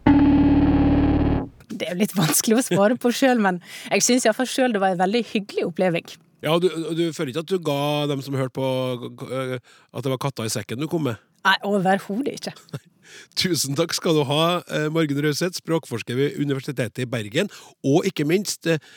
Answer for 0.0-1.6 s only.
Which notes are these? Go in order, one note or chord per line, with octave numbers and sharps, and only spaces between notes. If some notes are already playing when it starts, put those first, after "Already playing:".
D1 C#4 D4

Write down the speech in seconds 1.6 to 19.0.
det er jo litt vanskelig å svare på sjøl, men jeg syns iallfall sjøl det var en veldig hyggelig oppleving. Ja, Du, du føler ikke at du ga dem som hørte på, at det var katta i sekken du kom med? Nei, overhodet ikke. Tusen takk skal du ha, eh, Margunn Rauseth, språkforsker ved Universitetet i Bergen, og ikke minst eh,